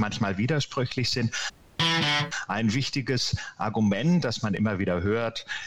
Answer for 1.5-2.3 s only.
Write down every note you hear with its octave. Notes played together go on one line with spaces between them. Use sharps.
E3
D3